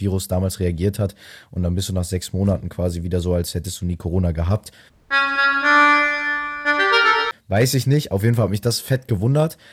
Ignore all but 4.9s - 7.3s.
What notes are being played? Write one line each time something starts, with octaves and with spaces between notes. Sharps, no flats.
C#4
C#4
D4
D4
G4
A#4
A4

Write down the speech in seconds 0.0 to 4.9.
Virus damals reagiert hat. Und dann bist du nach sechs Monaten quasi wieder so, als hättest du nie Corona gehabt.